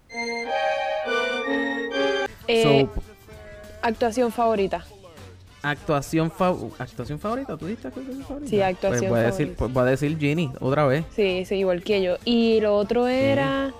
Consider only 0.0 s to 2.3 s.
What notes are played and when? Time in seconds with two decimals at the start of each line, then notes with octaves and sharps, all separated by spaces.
0.13 A#3 C7
0.48 C#5 D#5 G5 G#5
1.07 A3 B3 A#4 C5 D6 F#6
1.44 A#3 C#4 A4 A#6
1.93 C#4 G4 G#4 C#5 D6 G6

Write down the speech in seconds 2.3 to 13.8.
Eh, So, Actuación favorita. actuación, fa- actuación favorita, ¿tú diste actuación favorita? Sí, actuación pues voy a decir, favorita. pues voy a decir Ginny otra vez. Sí, sí, igual que yo. Y lo otro era.